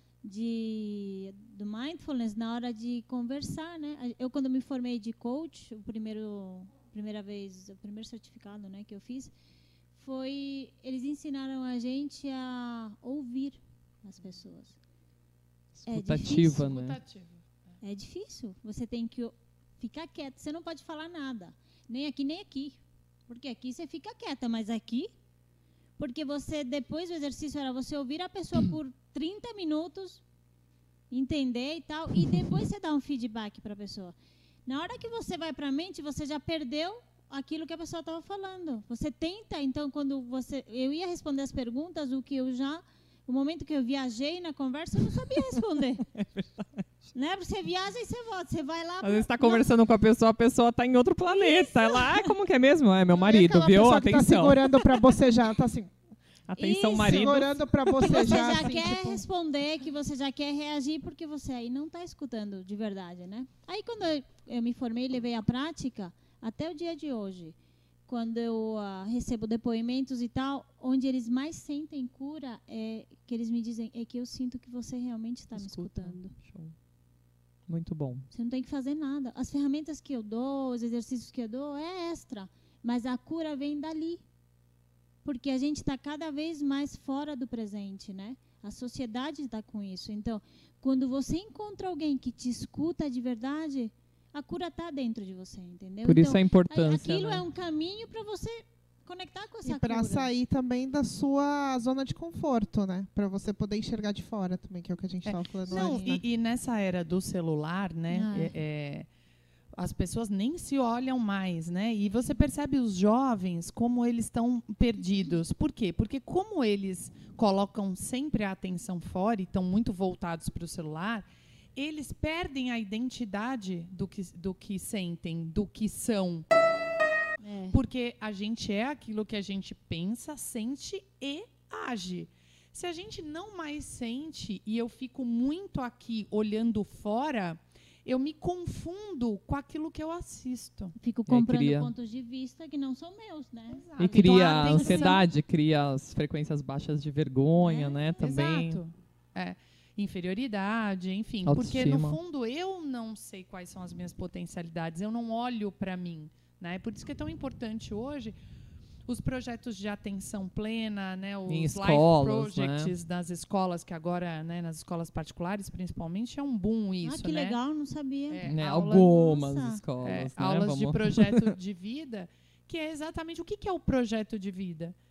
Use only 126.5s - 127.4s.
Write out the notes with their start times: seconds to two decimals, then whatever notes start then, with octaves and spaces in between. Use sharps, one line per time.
126.51 E5
127.00 D#5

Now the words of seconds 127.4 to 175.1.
É. Porque a gente é aquilo que a gente pensa, sente e age. Se a gente não mais sente e eu fico muito aqui olhando fora, eu me confundo com aquilo que eu assisto. Fico comprando cria- pontos de vista que não são meus, né? E Então, cria a atenção- ansiedade, cria as frequências baixas de vergonha, É, né? Também. Exato. É. Inferioridade, enfim. Porque, no Autoestima. fundo, eu não sei quais são as minhas potencialidades, eu não olho para mim. Né? Por isso que é tão importante hoje os projetos de atenção plena, né? os Em life escolas, né? projects das escolas, que agora, né, nas escolas particulares, principalmente, é um boom isso. ah, que né? legal, não sabia. É, Né? aula- Algumas Nossa. escolas, É, né? aulas de Vamos- projeto de vida, que é exatamente o que que é o projeto de vida?